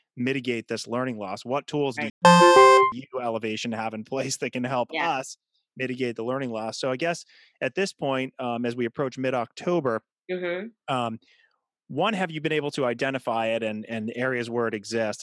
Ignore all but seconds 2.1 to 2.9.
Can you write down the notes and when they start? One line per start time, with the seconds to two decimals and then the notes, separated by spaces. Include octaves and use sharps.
2.25 F3 C5 A5
2.41 F4
2.56 G4 C6